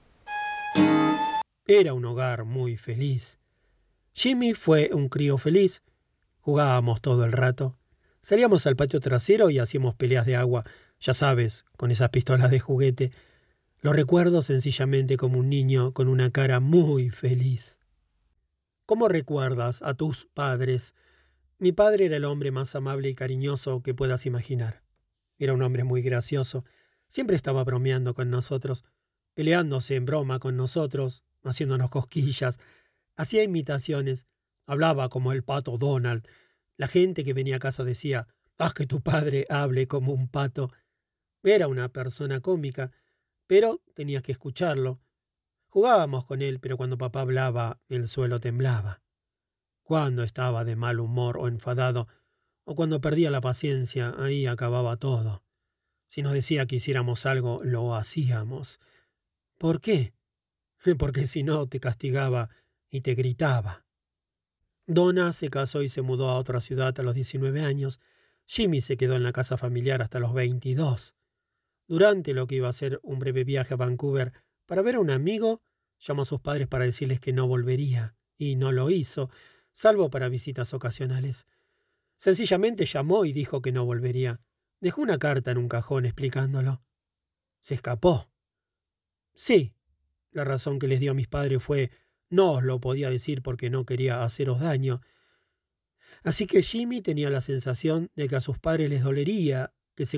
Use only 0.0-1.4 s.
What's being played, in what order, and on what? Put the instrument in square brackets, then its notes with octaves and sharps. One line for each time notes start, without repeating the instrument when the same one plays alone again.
[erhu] G#5
[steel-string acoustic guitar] D#2 D#3 G#3 C#4 G#4 [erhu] A5